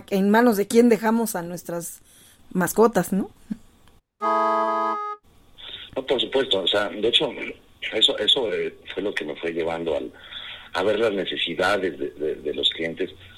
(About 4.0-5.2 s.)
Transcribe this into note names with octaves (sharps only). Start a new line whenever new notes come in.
A3 E4 G#4
G#4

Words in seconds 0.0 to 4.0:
en manos de quién dejamos a nuestras mascotas, ¿no?